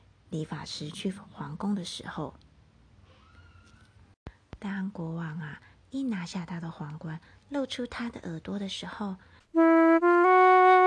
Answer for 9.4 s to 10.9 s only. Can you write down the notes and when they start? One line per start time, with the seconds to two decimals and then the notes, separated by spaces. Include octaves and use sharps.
9.55 E4
10.01 F4
10.24 F#4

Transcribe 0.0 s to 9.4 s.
理发师去皇宫的时候。当国王啊。一拿下他的皇冠，露出他的耳朵的时候，